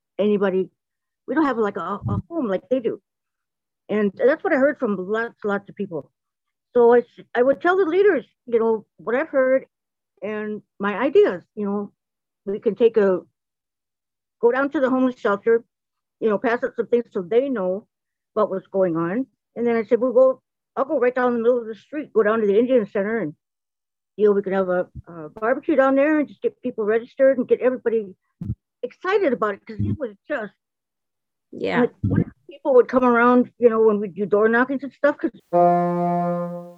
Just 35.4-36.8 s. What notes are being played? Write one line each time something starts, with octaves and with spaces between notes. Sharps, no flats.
F3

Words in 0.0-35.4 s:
anybody, we don't have like a, a home like they do. And that's what I heard from lots, lots of people. So I, I would tell the leaders, you know, what I've heard and my ideas, you know, we can take a, go down to the homeless shelter, you know, pass out some things so they know what was going on. And then I said, we'll go, I'll go right down the middle of the street, go down to the Indian Center and you know, we could have a, a barbecue down there and just get people registered and get everybody excited about it because it was just yeah. Like, people would come around, you know, when we do door knockings and stuff because